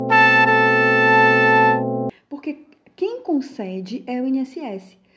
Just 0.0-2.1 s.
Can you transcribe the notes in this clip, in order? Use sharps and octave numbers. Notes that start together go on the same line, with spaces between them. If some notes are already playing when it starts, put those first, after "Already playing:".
Already playing: B2 A3 C4
A4 A5
A4 A5